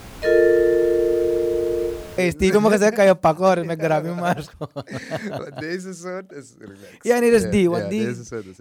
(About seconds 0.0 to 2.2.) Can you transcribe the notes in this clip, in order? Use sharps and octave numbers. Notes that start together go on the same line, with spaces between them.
F4 A4 A#4 D#5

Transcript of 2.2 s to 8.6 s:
Hey. Steven me gezegd, kan je pakken hoor. Met grabby maar. Maar deze soort is relaxed. Ja, nee, dat is die, want ja, die- Deze soort is.